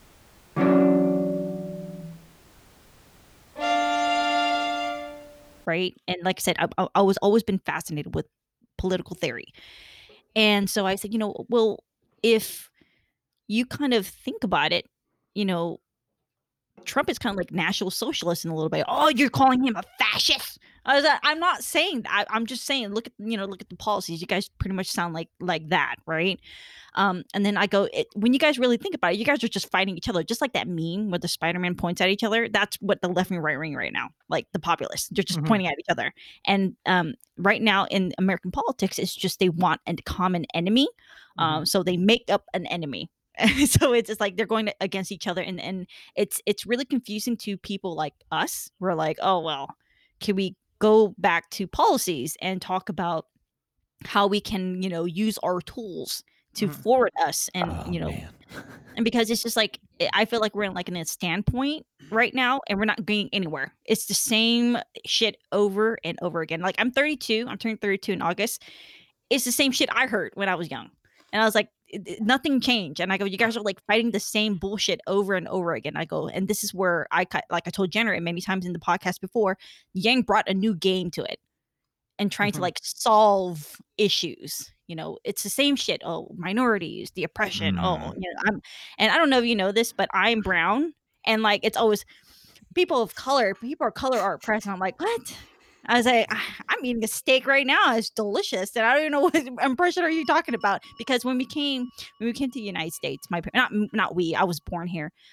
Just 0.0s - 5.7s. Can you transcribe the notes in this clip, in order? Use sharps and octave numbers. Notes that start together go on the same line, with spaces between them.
E3 F#3 C#4 D4
D4 F5